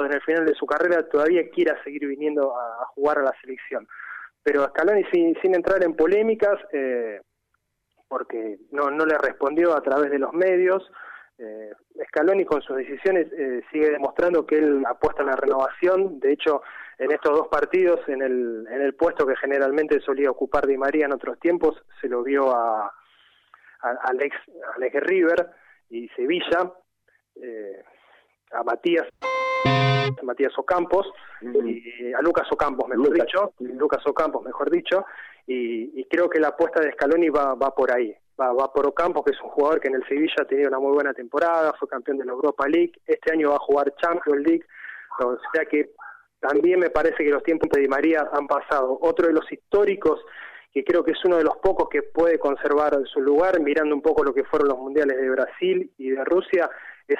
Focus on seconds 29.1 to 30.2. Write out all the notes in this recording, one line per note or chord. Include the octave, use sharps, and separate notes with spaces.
C5
C3 G#4 F5